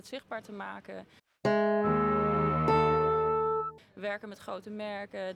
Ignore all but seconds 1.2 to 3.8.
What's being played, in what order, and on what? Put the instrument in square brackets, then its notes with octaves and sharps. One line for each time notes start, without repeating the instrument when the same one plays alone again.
[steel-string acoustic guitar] G#3 [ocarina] E5
[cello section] D#2 [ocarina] E6
[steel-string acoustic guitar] A4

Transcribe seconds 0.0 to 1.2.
het zichtbaar te maken.